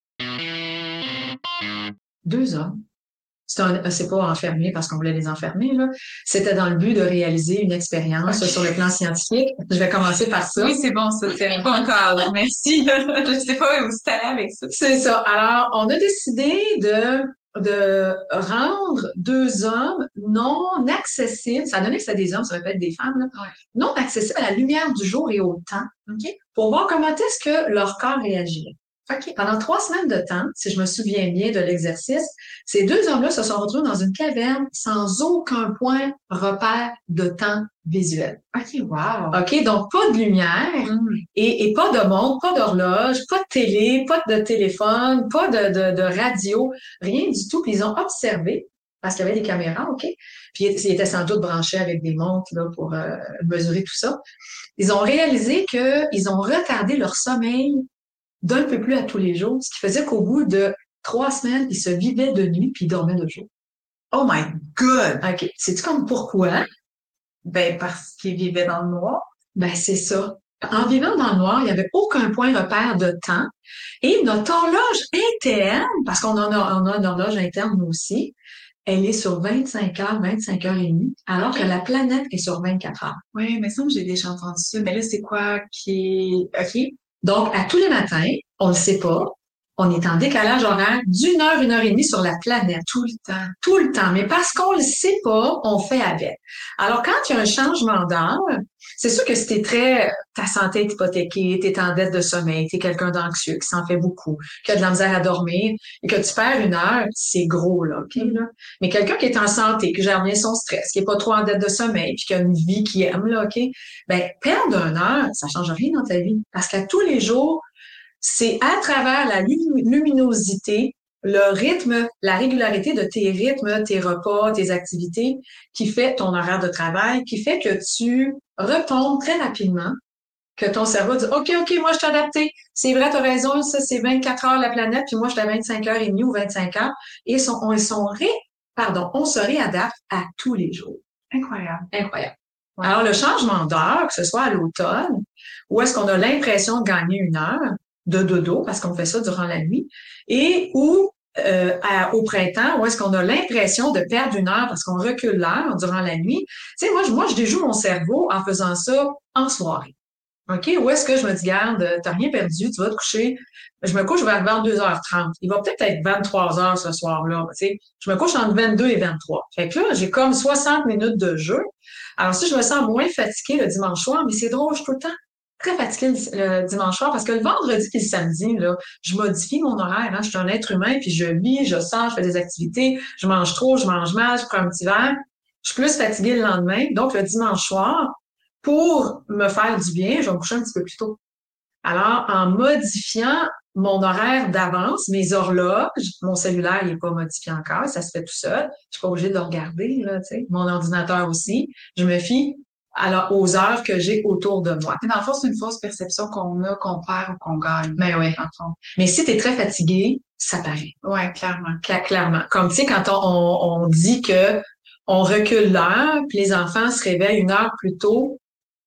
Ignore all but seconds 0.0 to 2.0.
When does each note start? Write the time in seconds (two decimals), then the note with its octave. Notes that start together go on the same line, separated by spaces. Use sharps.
0.20 B2
0.39 E3
1.02 B2 C4
1.45 F5 C6
1.61 G#2